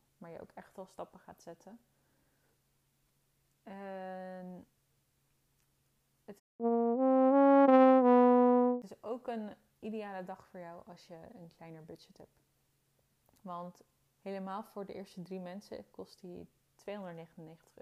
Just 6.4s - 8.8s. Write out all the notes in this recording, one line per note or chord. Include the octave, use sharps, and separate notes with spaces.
A#3
C4
C#4
C4
B3